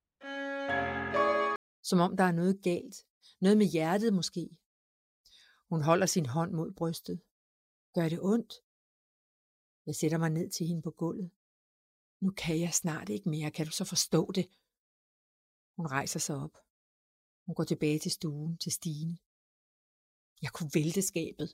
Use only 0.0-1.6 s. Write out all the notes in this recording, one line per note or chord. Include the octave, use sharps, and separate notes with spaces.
C#4
F1 F5 G#6
E4 G#4 D5 C#6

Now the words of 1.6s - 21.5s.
som om der er noget galt. Noget med hjertet måske. Hun holder sin hånd mod brystet. Gør det ondt? Jeg sætter mig ned til hende på gulvet. Nu kan jeg snart ikke mere, kan du så forstå det? Hun rejser sig op. Hun går tilbage til stuen, til Stine. Jeg kunne vælte skabet.